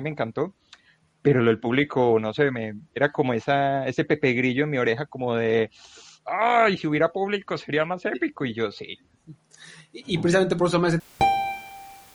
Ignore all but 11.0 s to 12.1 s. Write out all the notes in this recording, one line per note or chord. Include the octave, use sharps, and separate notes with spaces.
G5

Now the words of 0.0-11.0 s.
me encantó, pero del público, no sé, me, era como esa, ese pepe grillo en mi oreja, como de ay, si hubiera público sería más épico. Y yo sí. Y, precisamente por eso me hace